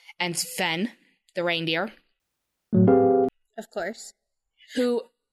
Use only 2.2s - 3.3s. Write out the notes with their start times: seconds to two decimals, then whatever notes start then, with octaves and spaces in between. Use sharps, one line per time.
2.73 A2 F#3 A3
2.87 C4 G4 G#4 B4 F5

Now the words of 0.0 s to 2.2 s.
and Sven, the reindeer,